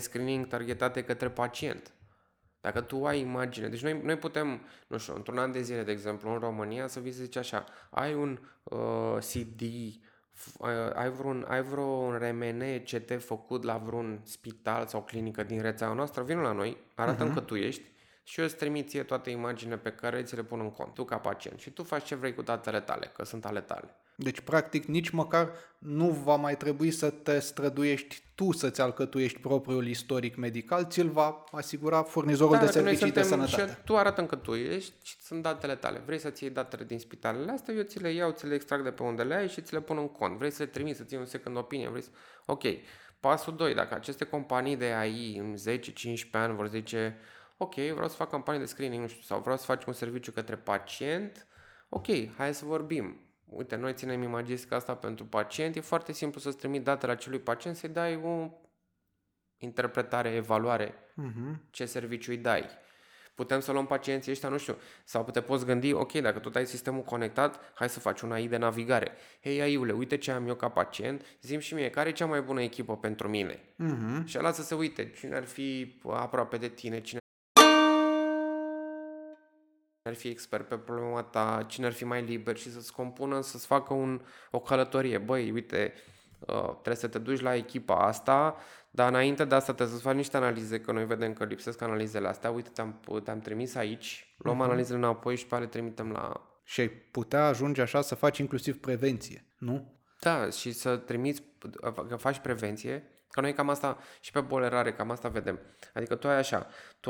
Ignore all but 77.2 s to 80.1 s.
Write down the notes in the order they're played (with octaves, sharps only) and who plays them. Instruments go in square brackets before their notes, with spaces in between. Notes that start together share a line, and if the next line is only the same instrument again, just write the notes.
[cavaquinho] D#4 A#4 D6